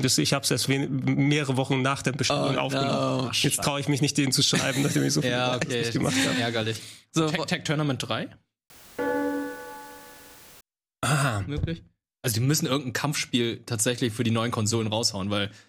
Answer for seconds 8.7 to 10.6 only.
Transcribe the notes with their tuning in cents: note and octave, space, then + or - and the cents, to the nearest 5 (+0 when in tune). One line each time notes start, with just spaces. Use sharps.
D4 -45 B4 +0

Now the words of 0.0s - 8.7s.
Das, ich habe es erst wen- mehrere Wochen nach der Bestellung Oh, aufgenommen. no. Jetzt traue ich mich nicht, denen zu schreiben, nachdem ich so viel Ja, okay. nicht gemacht habe. Ärgerlich. So, Tech, Tech Tournament 3